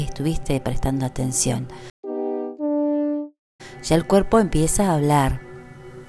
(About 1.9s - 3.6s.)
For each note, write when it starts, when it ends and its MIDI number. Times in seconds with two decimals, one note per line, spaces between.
2.05 2.51 59
2.05 2.51 63
2.05 2.51 67
2.59 3.23 62